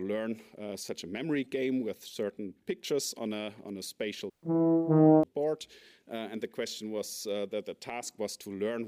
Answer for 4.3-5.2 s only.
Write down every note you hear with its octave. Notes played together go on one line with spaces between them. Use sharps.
E3
D#3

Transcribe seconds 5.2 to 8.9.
board. Uh, and the question was uh, that the task was to learn